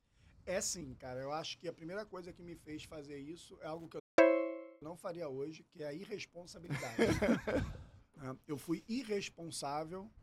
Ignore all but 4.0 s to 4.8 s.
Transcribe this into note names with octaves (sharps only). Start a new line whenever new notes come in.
E4 C5 C#5 E5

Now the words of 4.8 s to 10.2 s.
não faria hoje, que é a irresponsabilidade. É, eu fui irresponsável,